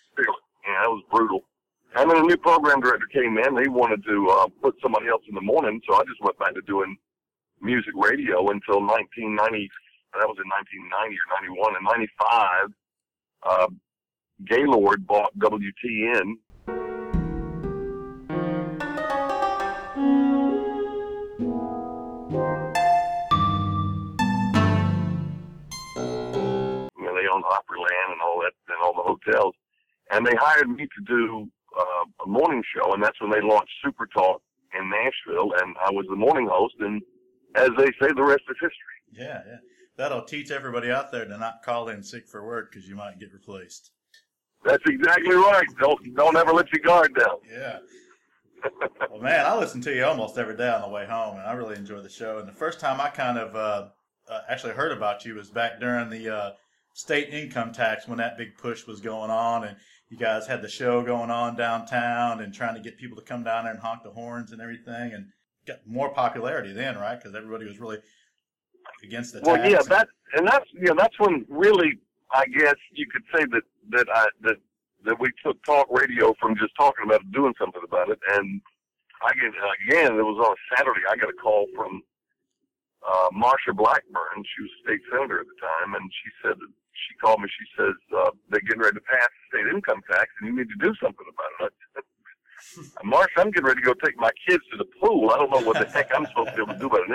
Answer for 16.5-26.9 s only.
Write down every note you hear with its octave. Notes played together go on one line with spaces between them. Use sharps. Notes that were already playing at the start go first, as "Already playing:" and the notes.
A3 F#4 A#4
D3 E3
C4 G4
D#3 F3
D4
D#5
C#4
G4
G4
G3
B3 C#4
G#4
A#3 B3 E4 G#4
D#3 D#4 F4 G4 C5
F5 A5
E2 G2 D#3 D6
A#2 G3 B3 A5
G2 D3 F3 A3
C6
B1
C2